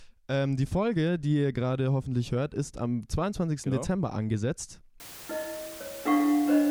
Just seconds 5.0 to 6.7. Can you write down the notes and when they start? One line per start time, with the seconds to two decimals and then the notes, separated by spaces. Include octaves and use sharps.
5.29 E4 D#5
5.81 C#5
6.05 D4 E4 A4 F5 F#5 C#6
6.48 D4 C5 C#5 D#5 B5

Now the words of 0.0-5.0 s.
Ähm, die Folge, die ihr gerade hoffentlich hört, ist am 22. Genau. Dezember angesetzt.